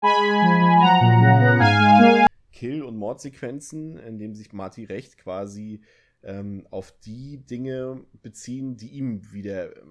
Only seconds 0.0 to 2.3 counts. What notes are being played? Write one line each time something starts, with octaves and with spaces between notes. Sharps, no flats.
G#3 G#5 B5
G#3
F3
F3
F#3 F#5 A#5
A#2
C#3
B3
G#2 F5 G#5
G#3
A#3